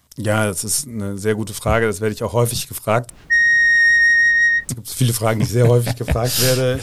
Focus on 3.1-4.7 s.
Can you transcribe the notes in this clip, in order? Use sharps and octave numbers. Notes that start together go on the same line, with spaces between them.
A#6